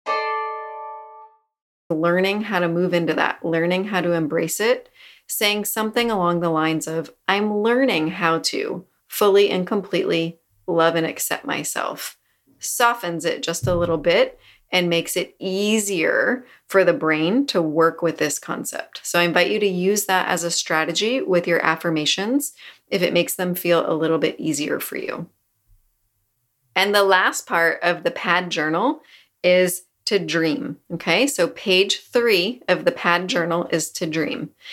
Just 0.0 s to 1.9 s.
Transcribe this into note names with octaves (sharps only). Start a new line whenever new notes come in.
A4 D5 D#5 C6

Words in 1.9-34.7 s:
learning how to move into that, learning how to embrace it, saying something along the lines of, I'm learning how to fully and completely love and accept myself, softens it just a little bit and makes it easier for the brain to work with this concept. So I invite you to use that as a strategy with your affirmations if it makes them feel a little bit easier for you. And the last part of the pad journal is to dream. Okay, so page three of the pad journal is to dream.